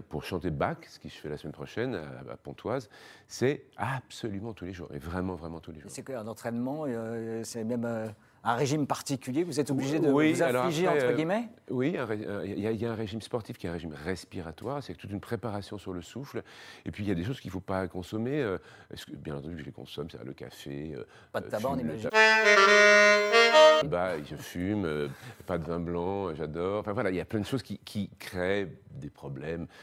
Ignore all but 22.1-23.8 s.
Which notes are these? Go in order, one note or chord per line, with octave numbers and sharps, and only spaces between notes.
A3
G#3
G3
G#3
A#3
D#4